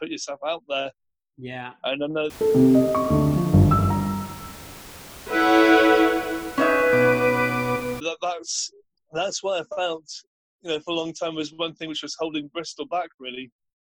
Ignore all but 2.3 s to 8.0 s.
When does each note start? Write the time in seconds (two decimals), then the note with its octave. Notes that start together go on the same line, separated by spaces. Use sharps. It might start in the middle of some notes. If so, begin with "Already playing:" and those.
2.41 A4
2.54 C3
2.74 D#5
2.95 C#6
3.10 D2
3.36 F3
3.53 G1
3.71 E6
3.90 A#5
5.31 E4 A4 B4 C#5 E5 F#5
6.58 C#4 D#4 B4 E5
6.93 B2 B3 D6